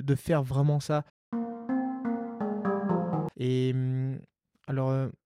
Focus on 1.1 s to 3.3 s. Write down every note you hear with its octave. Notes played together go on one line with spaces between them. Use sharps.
A#3
C4
A#3
G#3
G3
F3
D#3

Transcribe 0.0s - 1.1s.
de faire vraiment ça.